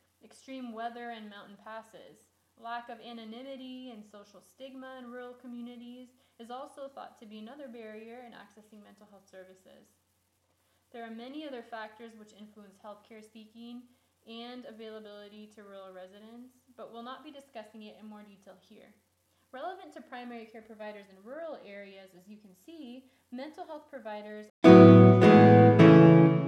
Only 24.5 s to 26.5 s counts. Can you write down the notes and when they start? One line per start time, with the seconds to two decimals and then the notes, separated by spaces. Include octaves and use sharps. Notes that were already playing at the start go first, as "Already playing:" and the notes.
24.64 A2 F#3 B3 E4
25.22 A2 E3 G#3 B3
25.79 C#3 E3 A3 C#4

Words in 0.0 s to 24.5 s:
extreme weather and mountain passes. Lack of anonymity and social stigma in rural communities is also thought to be another barrier in accessing mental health services. There are many other factors which influence healthcare seeking and availability to rural residents, but we'll not be discussing it in more detail here. Relevant to primary care providers in rural areas, as you can see, mental health providers